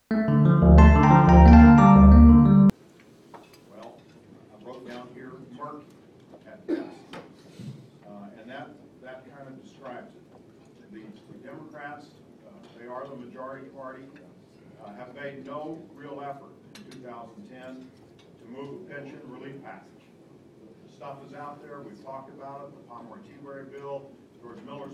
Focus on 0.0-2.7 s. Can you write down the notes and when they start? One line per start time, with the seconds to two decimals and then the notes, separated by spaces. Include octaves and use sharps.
0.11 A3
0.28 D3
0.45 F3
0.62 D2
0.78 A3 A5 C6
0.95 D3
1.03 G5 A#5
1.11 F3
1.28 D2 G5 A#5
1.46 A#3 G5
1.53 F5 A5
1.61 D3
1.78 G3 A#5 D6
1.95 D2
2.12 A#3
2.29 D3
2.45 G3